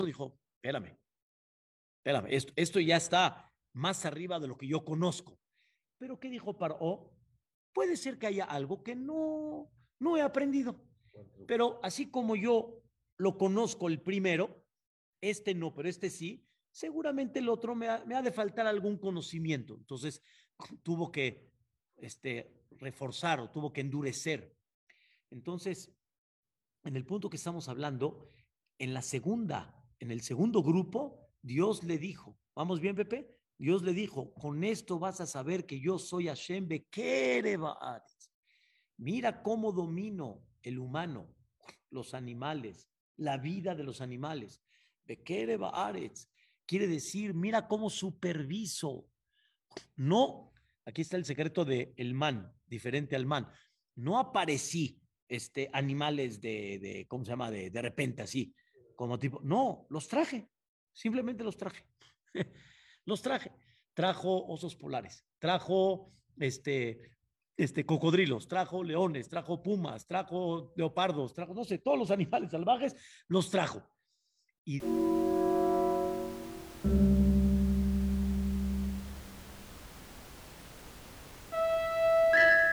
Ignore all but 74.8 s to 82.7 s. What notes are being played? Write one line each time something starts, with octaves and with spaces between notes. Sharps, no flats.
F#3 A#3 E4
C#2 G3
E5
G#6 A6 B6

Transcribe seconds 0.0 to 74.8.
dijo, espérame, espérame, esto, ya está más arriba de lo que yo conozco. Pero ¿qué dijo Paró? Puede ser que haya algo que no, no he aprendido. Pero así como yo lo conozco el primero, este no, pero este sí, seguramente el otro me ha, de faltar algún conocimiento. Entonces tuvo que este, reforzar o tuvo que endurecer. Entonces, en el punto que estamos hablando, en la segunda, en el segundo grupo, Dios le dijo, ¿vamos bien, Pepe? Dios le dijo, con esto vas a saber que yo soy Hashem Bekereba Mira cómo domino el humano, los animales, la vida de los animales. Bekereba Aretz quiere decir, mira cómo superviso. No, aquí está el secreto de man, diferente al man. No aparecí este, animales de, de ¿cómo se llama? De, de repente así, como tipo, no, los traje, simplemente los traje. los traje. Trajo osos polares, trajo este, este, cocodrilos, trajo leones, trajo pumas, trajo leopardos, trajo, no sé, todos los animales salvajes, los trajo. Y